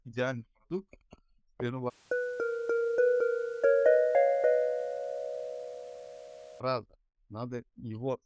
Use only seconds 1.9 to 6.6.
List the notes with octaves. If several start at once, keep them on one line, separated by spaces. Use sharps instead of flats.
B4
A#4
A#4
B4
A#4
A#4 C#5
B4 D#5
C#5 F5
B4 D#5